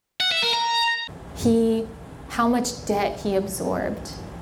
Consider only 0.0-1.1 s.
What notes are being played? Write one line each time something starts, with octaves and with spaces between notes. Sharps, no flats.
F#5
E5
A#4
A#5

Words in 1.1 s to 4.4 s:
he how much debt he absorbed